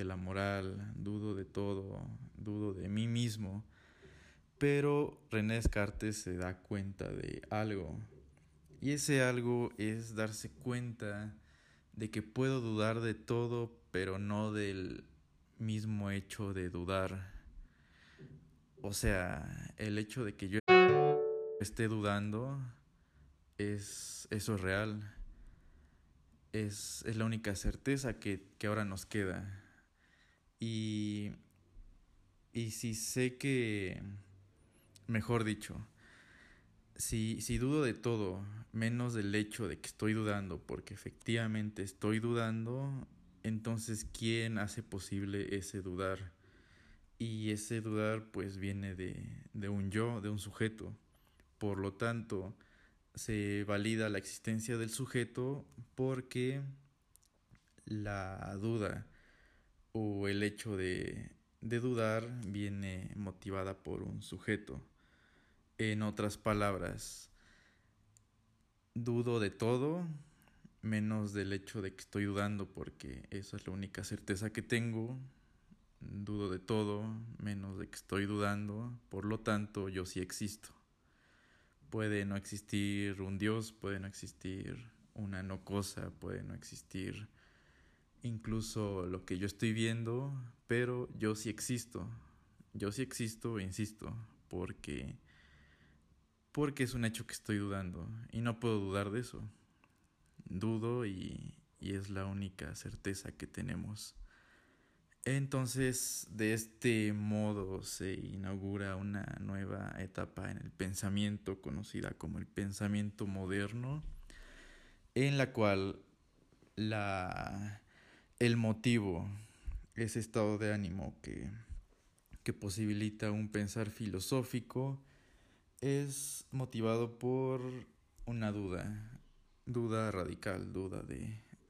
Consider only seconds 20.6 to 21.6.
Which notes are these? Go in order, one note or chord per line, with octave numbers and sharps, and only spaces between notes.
F#3 F#4
D3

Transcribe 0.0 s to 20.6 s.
la moral, dudo de todo, dudo de mí mismo pero René Descartes se da cuenta de algo. Y ese algo es darse cuenta de que puedo dudar de todo, pero no del mismo hecho de dudar. O sea, el hecho de que yo